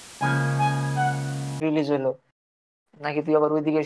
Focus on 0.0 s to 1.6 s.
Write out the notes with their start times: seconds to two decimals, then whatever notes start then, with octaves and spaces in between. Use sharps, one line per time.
0.21 C#2 C#3 F3 A#3 C#4 G#5
0.60 G#5
0.97 F#5